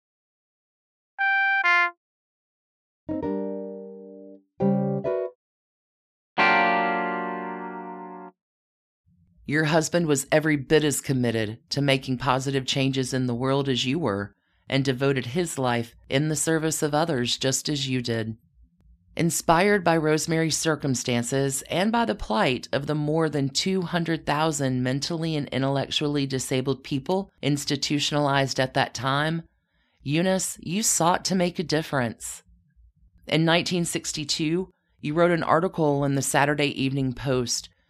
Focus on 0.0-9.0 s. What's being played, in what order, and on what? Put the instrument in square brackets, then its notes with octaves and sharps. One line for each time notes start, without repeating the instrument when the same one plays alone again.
[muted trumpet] G5
F4
[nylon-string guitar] C4 C#4 D#4
G3 D4 A#4
C#3 G3 G4 C5 G5
F#4 A#4 B4 D5 E5
[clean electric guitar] F#3 A#3 D4 F4 G4